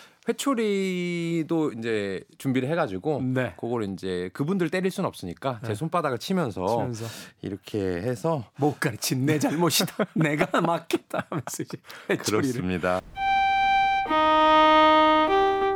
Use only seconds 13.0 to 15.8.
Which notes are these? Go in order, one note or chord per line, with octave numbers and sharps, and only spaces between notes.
G5
D#4
G4